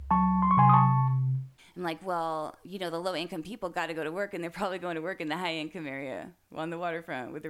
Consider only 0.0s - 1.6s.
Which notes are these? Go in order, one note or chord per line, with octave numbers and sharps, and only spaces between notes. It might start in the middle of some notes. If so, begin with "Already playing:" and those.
Already playing: C#2
F#3 A5 C#6
C6
C#6
C3 G#5 C6
D#6
A5 C#6